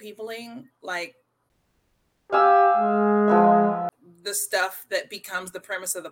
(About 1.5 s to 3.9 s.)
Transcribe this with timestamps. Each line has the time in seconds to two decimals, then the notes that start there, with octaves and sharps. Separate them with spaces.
2.32 G4 F5 G#5 E6
2.77 G#3
3.28 F3 B3 E5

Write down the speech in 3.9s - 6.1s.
the stuff that becomes the premise of the